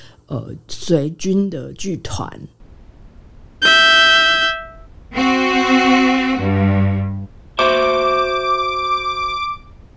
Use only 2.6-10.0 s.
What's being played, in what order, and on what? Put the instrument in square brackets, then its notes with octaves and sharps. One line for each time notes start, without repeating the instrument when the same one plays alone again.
[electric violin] E5 G6
[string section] C4 F#4
G2
[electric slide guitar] F#4 C5 E5 [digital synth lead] D6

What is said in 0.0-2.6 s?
呃随军的剧团